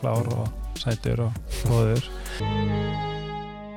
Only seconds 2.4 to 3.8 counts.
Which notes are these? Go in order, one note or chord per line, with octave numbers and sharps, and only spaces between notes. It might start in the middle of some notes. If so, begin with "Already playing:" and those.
Already playing: G#1 G#2 D#3 A4
G#4
G#3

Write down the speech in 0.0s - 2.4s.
klár og sætur og góður.